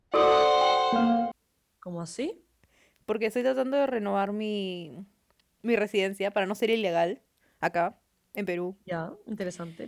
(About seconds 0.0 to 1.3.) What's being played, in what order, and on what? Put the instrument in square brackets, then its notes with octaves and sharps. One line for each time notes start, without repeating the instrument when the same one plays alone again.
[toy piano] F#4 A4 D#6 [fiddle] C5 F#5 [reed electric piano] D5
[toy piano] G5
[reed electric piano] A#3 F5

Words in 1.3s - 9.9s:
¿Como así? Porque estoy tratando de renovar mi, mi residencia para no ser ilegal acá, en Perú. Ya, interesante.